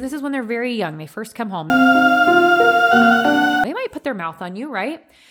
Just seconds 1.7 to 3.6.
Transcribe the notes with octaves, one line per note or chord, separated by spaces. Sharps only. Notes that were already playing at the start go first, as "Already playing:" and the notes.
Already playing: C4 F5
D#4
F4
A#4
A#3 F#5
F5
F#5
D4 F#5